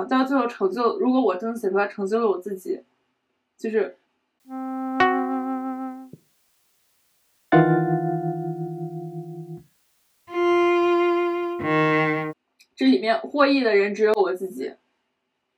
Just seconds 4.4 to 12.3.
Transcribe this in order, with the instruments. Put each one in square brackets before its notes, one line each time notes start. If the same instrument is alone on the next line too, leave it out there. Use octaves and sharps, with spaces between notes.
[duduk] C4
[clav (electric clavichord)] F#4
[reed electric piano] D#3 E3 F4 F5 F#5 A6
[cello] F4
D#3